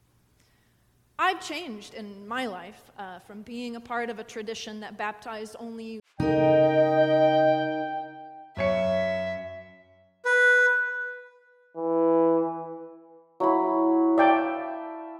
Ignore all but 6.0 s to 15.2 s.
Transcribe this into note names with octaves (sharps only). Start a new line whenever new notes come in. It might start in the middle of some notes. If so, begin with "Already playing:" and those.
C#3 D#4 A#4 D#5 G5
F#2 C#5 E5 C#7
B4
E3
F#3 E4 B5
D5 E5 F5 G5 A5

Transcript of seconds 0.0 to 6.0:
I've changed in my life uh, from being a part of a tradition that baptized only